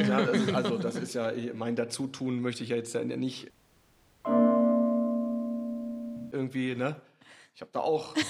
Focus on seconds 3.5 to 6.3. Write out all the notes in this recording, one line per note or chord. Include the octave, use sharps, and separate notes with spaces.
A#3 C4 D4 D5 E5 C6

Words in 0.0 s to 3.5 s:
Ja, das ist, also das ist ja mein Dazutun möchte ich ja jetzt ja nicht